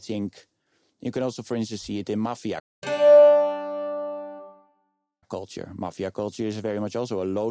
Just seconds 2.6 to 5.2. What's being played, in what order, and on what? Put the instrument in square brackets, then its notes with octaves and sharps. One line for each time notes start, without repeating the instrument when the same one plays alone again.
[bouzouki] G3 D4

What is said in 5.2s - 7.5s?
culture. Mafia culture is very much also a low